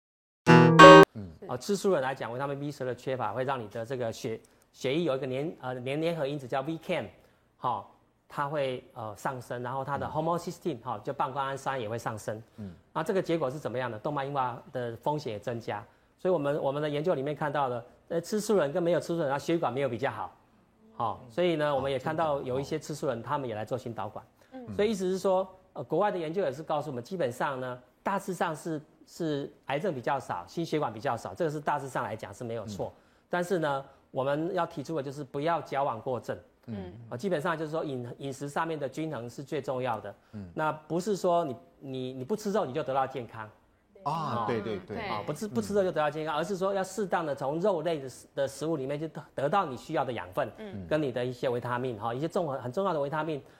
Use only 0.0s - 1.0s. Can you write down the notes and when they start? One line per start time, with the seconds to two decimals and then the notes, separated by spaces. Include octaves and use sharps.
0.48 B2 E3 A#3
0.79 D#4 G4 B4 C#5 C#6 G#6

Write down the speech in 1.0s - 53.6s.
嗯，啊，吃素人来讲，维他命 B 十二缺乏会让你的这个血 血液有一个粘呃粘粘合因子叫 VCAM，好，它会呃上升，然后它的 homocysteine 哈，就半胱氨酸也会上升。嗯，那这个结果是怎么样的？动脉硬化的风险也增加。所以我们我们的研究里面看到的，呃，吃素人跟没有吃素人，他血管没有比较好。好，所以呢，我们也看到有一些吃素人，他们也来做心导管。所以意思是说，呃，国外的研究也是告诉我们，基本上呢，大致上是是癌症比较少，心血管比较少，这个是大致上来讲是没有错。嗯、但是呢，我们要提出的就是不要矫枉过正。嗯，啊，基本上就是说饮饮食上面的均衡是最重要的。嗯，那不是说你你你不吃肉你就得到健康。啊，对对对，啊，不吃不吃肉就得到健康，而是说要适当的从肉类的的食物里面就得到你需要的养分，嗯，跟你的一些维他命哈，一些综合很重要的维他命。